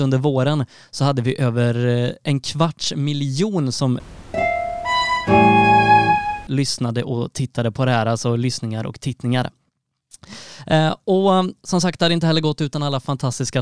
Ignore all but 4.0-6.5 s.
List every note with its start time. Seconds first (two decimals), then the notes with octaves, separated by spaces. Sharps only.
4.34 E5 F5
4.86 B5
5.27 A2 E3 G3 G#5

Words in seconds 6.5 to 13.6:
lyssnade och tittade på det här, alltså lyssningar och tittningar. Eh, och um, som sagt, det hade inte heller gått utan alla fantastiska